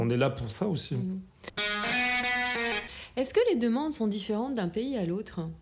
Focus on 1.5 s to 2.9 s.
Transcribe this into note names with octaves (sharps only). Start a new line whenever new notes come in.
G#3
A#3
B3
B3
A#3
G#3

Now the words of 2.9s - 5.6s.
Est-ce que les demandes sont différentes d'un pays à l'autre?